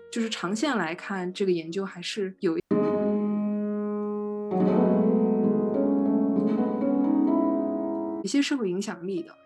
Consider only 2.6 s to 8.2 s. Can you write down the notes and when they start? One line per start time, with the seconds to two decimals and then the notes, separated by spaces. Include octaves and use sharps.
2.71 G#3
4.51 F#3
4.60 G#3
4.67 A3
4.76 B3
5.44 G#3
5.74 C#4
6.05 A3
6.36 G#3
6.58 B3
6.81 C#4
7.04 D#4
7.27 E4